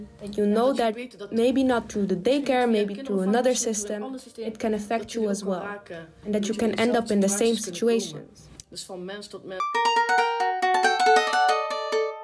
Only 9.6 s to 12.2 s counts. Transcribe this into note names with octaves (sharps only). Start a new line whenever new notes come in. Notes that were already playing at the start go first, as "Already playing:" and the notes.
Already playing: D6
A#4
A#5
A#4
F#5
A#4 G5
F#4
F#4
A5
A4 G5
F#5
A4
D#5
D5
F#5
A4 D#5
D5
A4